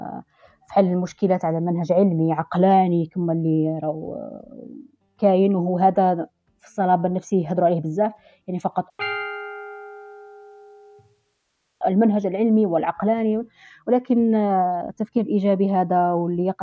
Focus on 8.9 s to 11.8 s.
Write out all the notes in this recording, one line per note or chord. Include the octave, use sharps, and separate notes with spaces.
G#4 G5 F6 C7